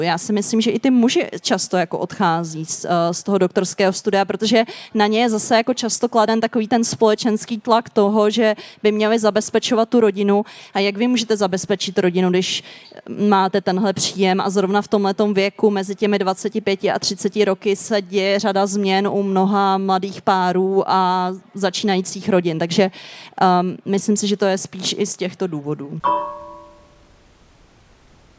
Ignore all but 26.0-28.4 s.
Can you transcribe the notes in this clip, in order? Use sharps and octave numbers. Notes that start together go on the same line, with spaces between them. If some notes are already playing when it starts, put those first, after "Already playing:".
E4 D5 A#5 B5 C#6 D#6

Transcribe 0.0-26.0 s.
Já si myslím, že i ty muži často jako odchází z, z toho doktorského studia, protože na ně je zase jako často kladen takový ten společenský tlak toho, že by měli zabezpečovat tu rodinu. A jak vy můžete zabezpečit rodinu, když máte tenhle příjem a zrovna v tomhle věku mezi těmi 25 a 30 roky se děje řada změn u mnoha mladých párů a začínajících rodin. Takže um, myslím si, že to je spíš i z těchto důvodů.